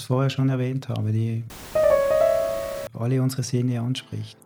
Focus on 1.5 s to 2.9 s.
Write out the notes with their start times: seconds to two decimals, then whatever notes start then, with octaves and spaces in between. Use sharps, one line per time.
1.75 D#5
1.83 D5
1.90 C#5
2.10 D#5
2.21 E5